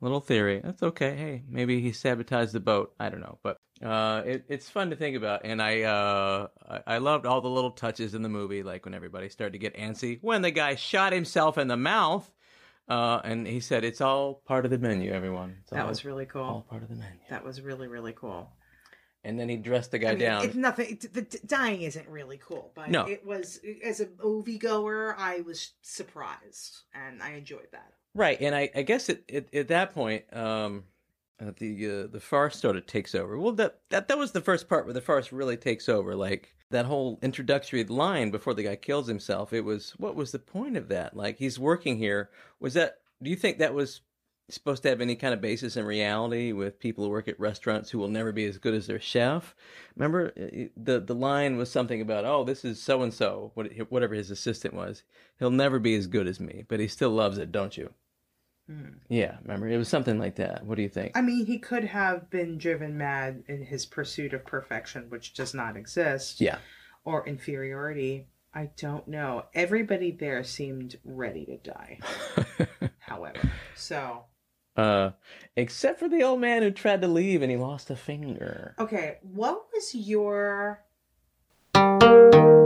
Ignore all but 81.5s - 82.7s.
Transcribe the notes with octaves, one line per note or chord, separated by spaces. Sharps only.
G3
A#3
D#3